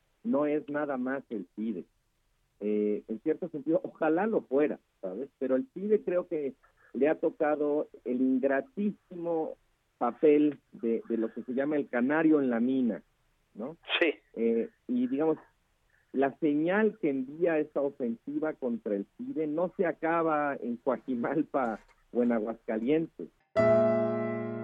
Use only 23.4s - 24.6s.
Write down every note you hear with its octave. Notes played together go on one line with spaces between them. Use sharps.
A#2 G#3 E5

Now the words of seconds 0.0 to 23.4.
no es nada más el CIDE. Eh, en cierto sentido, ojalá lo fuera, ¿sabes? Pero el CIDE creo que le ha tocado el ingratísimo papel de, de lo que se llama el canario en la mina, ¿no? Sí. Eh, y digamos, la señal que envía esta ofensiva contra el CIDE no se acaba en Coajimalpa o en Aguascalientes.